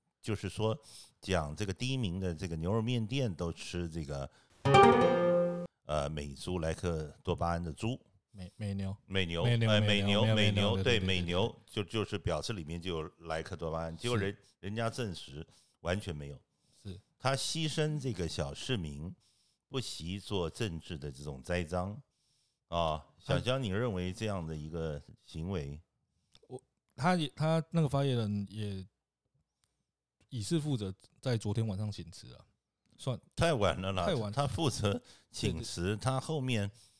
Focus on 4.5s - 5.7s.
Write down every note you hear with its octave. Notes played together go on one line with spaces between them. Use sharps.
C#3
G4
A#3
B3
F3